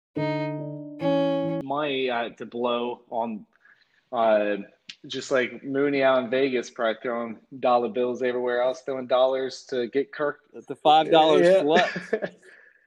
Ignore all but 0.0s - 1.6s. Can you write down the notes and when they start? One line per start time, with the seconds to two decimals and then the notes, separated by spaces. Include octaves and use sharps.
0.16 D3 D#4
0.58 D4
1.00 E3 C#4
1.42 E3